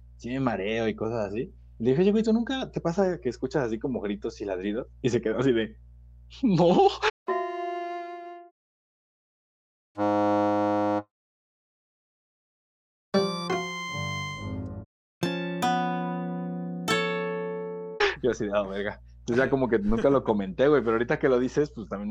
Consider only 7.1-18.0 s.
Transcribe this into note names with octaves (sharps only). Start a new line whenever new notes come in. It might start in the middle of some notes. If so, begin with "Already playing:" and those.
F4 F#4 E5 F5
G#2
F3 G3 D6
F4 F#4 C6
G2 D3
G#1 F2
F3 C#4 A5
B3
A4 C#5